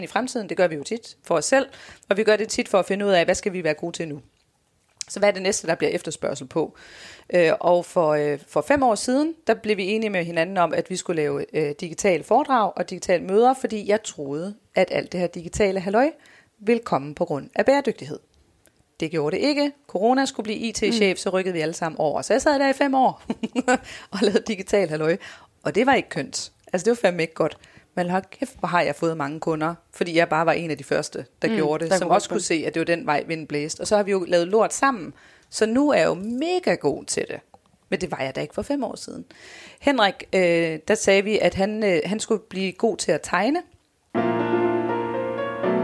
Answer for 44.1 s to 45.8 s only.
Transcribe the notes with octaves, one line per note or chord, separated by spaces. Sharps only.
A#2 F3 A#3 E4
D4
F4
E4
A#4
C5
C#5
B2 F#3 A3 D5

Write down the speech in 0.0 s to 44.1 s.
i fremtiden, det gør vi jo tit for os selv, og vi gør det tit for at finde ud af, hvad skal vi være gode til nu. Så hvad er det næste, der bliver efterspørgsel på? Øh, og for, øh, for fem år siden, der blev vi enige med hinanden om, at vi skulle lave øh, digitale foredrag og digitale møder, fordi jeg troede, at alt det her digitale halløj ville komme på grund af bæredygtighed. Det gjorde det ikke. Corona skulle blive IT-chef, så rykkede vi alle sammen over. Så jeg sad der i fem år og lavede digital halløj. Og det var ikke kønt. Altså det var fandme ikke godt. Men hold kæft, hvor har jeg fået mange kunder, fordi jeg bare var en af de første, der Mm, gjorde det, der som kunne også kunne se, at det var den vej, vinden blæste. Og så har vi jo lavet lort sammen, så nu er jeg jo mega god til det. Men det var jeg da ikke for fem år siden. Henrik, øh, der sagde vi, at han, øh, han skulle blive god til at tegne.